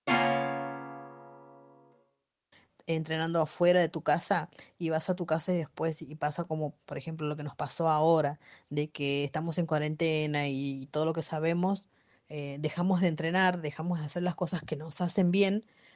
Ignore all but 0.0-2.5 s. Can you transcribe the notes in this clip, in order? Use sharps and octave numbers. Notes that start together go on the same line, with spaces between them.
C#3 A#3 B3 C#4 F4 C#5